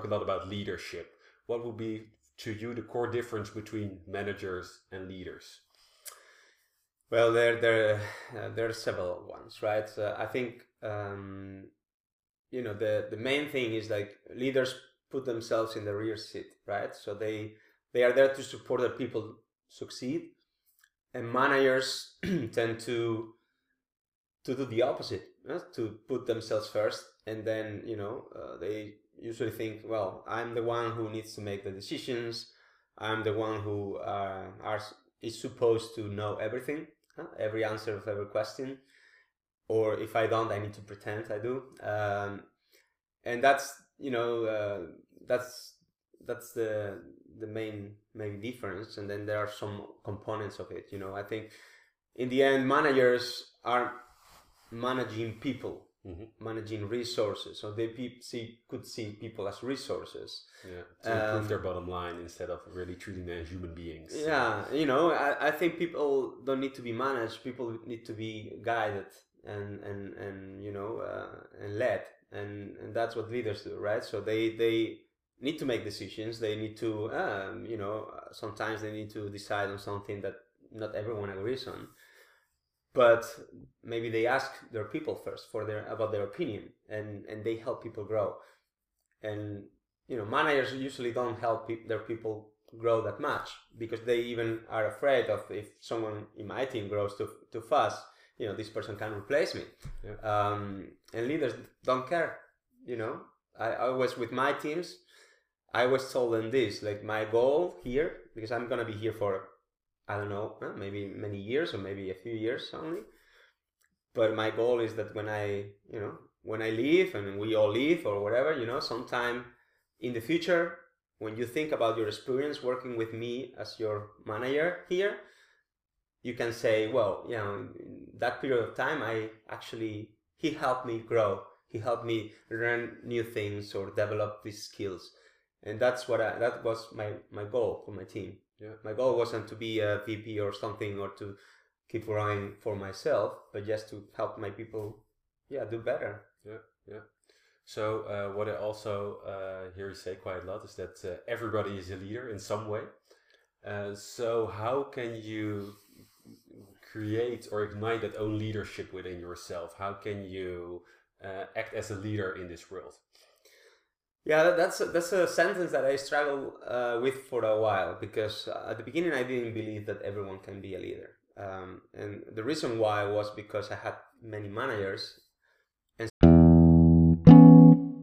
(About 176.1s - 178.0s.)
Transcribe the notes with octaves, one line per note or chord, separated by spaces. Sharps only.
E2
E3 B3 C#4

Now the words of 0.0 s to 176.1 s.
a lot about leadership. What would be to you the core difference between managers and leaders? Well, there there uh, there are several ones, right? I think um, you know the the main thing is like leaders put themselves in the rear seat, right? So they they are there to support their people succeed, and managers tend to to do the opposite, to put themselves first, and then you know uh, they usually think, well, I'm the one who needs to make the decisions. I'm the one who uh, are is supposed to know everything, every answer of every question, or if I don't, I need to pretend I do. Um, and that's you know uh, that's that's the the main maybe difference. And then there are some components of it. You know, I think in the end, managers are managing people, Mhm. managing resources. So they pe- see could see people as resources. Yeah, to improve Um, their bottom line instead of really treating them as human beings. Yeah, you know, I, I think people don't need to be managed. People need to be guided and and and you know uh, and led, and and that's what leaders do, right? So they they need to make decisions. They need to, um, you know, sometimes they need to decide on something that not everyone agrees on. But maybe they ask their people first for their about their opinion, and and they help people grow. And you know, managers usually don't help pe- their people grow that much because they even are afraid of if someone in my team grows too too fast, you know, this person can replace me. Yeah. Um, and leaders don't care. You know, I I was with my teams, I was told them this: like my goal here, because I'm gonna be here for I don't know, maybe many years or maybe a few years only. But my goal is that when I, you know, when I leave and we all leave or whatever, you know, sometime in the future, when you think about your experience working with me as your manager here, you can say, well, you know, that period of time, I actually, he helped me grow. He helped me learn new things or develop these skills. And that's what I, that was my, my goal for my team. Yeah. My goal wasn't to be a VP or something or to keep growing for myself, but just to help my people, yeah, do better. Yeah, yeah. So uh, what I also uh, hear you say quite a lot is that uh, everybody is a leader in some way. Uh, so how can you create or ignite that own leadership within yourself? How can you uh, act as a leader in this world? Yeah, that- that's a, that's a sentence that I struggle uh, with for a while because uh, at the beginning I didn't believe that everyone can be a leader, um, and the reason why was because I had many managers, and